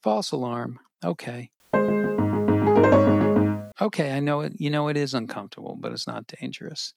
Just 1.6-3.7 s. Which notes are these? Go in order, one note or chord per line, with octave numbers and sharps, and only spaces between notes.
G#3 C5
G#3
G#3
G#2
G#3
G#2
G#3 G#4
G#2 A#4
C5
G#2 C#5
G#2
G#3
G#2